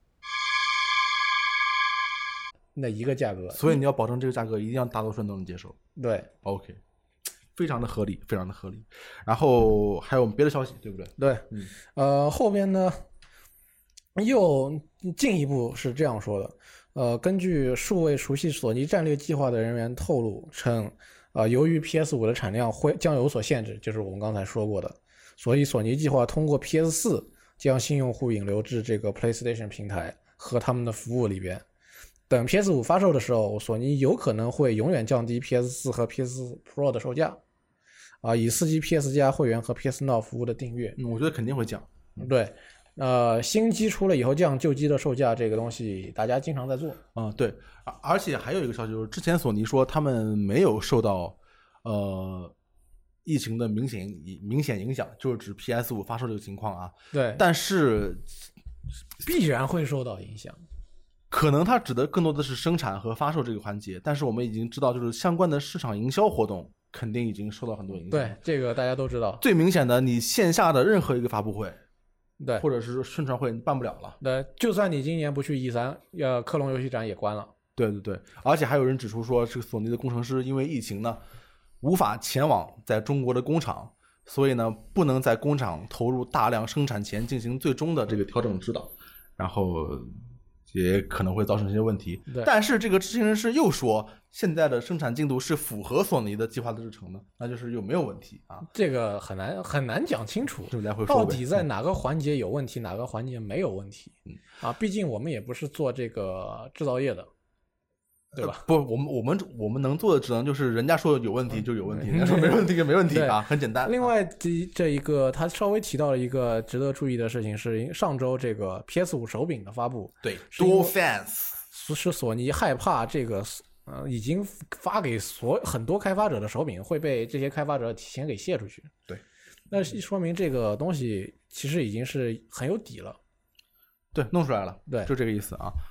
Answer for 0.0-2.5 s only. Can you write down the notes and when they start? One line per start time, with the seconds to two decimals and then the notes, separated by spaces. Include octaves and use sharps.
0.21 C6 D6 G#6 C#7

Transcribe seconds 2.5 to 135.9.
那一个价格。所以你要保证这个价格一定要大多数人都能接受。对 OK，非常的合理，非常的合理。然后还有别的消息，对不对？对，嗯呃，后边呢又进一步是这样说的，呃，根据数位熟悉索尼战略计划的人员透露称，呃，由于 PS 五的产量会将有所限制，就是我们刚才说过的，所以索尼计划通过 PS 四将新用户引流至这个 PlayStation 平台和他们的服务里边。等 PS 五发售的时候，索尼有可能会永远降低 PS 四和 PS Pro 的售价，啊，以刺激 PS 加会员和 PS Now 服务的订阅。嗯，我觉得肯定会降。对，呃，新机出了以后降旧机的售价，这个东西大家经常在做。啊、对，而而且还有一个消息就是，之前索尼说他们没有受到呃疫情的明显 明显影响，就是指 PS 五发售这个情况啊。对，但是必然会受到影响。可能它指的更多的是生产和发售这个环节，但是我们已经知道，就是相关的市场营销活动肯定已经受到很多影响。对，，这个大家都知道。最明显的，你线下的任何一个发布会对，或者是宣传会你办不了了。对，就算你今年不去 E 三，呃，克隆游戏展也关了。对对对，而且还有人指出说，这个索尼的工程师因为疫情呢，无法前往在中国的工厂，所以呢，不能在工厂投入大量生产前进行最终的这个调整指导，然后也可能会造成一些问题对。但是这个知情人士又说，现在的生产进度是符合索尼的计划的日程的，那就是有没有问题啊？这个很难很难讲清楚，到底在哪个环节有问题，哪个环节没有问题。啊，毕竟我们也不是做这个制造业的，对吧？不，我们我们我们能做的只能就是人家说有问题就有问题，人家说没问题就没问题啊，很简单。另外，这这一个他稍微提到了一个值得注意的事情，是上周这个 PS 五手柄的发布，对是因为，Dual Fans，是是索尼害怕这个 呃已经发给所很多开发者的手柄会被这些开发者提前给卸出去。对，那说明这个东西其实已经是很有底了。对，弄出来了，对就这个意思啊。